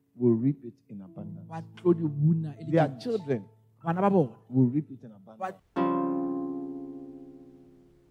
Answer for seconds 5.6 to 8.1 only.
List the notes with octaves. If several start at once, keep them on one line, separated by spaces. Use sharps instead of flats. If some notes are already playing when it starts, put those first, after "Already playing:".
C#3 F3 G3 C4